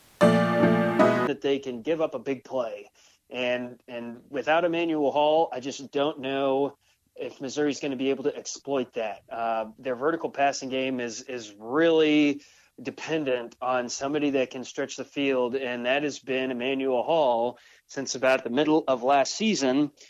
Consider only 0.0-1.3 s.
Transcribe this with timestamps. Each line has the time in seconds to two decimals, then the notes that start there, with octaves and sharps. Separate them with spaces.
0.21 A#2 F3 A3 D5
0.60 A#2 F3 A3
0.99 B2 G#3 B3 E4 D#5